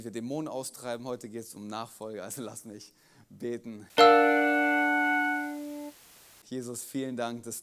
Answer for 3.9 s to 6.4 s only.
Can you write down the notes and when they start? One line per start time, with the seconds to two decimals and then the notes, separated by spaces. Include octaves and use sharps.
3.98 D4 A#4 F5 F#5 E6